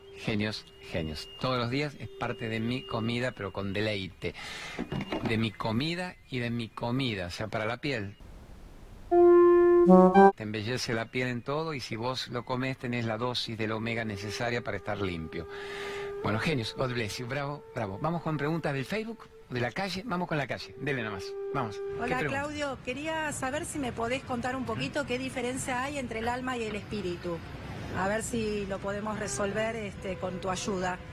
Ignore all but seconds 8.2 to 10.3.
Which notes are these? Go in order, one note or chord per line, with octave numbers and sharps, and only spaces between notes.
F4
F#3
G3 G5